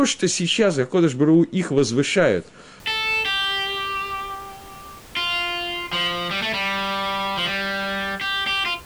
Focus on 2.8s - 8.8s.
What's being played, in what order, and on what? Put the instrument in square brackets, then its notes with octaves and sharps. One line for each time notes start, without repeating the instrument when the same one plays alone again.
[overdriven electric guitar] A4
G4
F4
F3
G3
A3
G3
F3
G3
G4
G4
F4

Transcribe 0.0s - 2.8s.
что сейчас Акодыш Бару их возвышают–